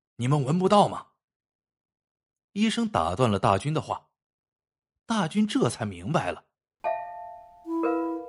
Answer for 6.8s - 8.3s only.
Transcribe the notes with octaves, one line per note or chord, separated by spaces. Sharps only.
E5 F5 A5
E4
A#4 B4 F5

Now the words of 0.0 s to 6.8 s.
你们闻不到吗？医生打断了大军的话，大军这才明白了，